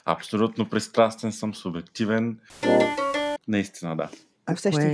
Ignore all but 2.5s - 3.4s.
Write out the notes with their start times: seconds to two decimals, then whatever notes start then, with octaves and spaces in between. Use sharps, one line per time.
2.63 A#2 G3 C4 D4 D#4
2.80 D4
2.97 C#4
3.14 D4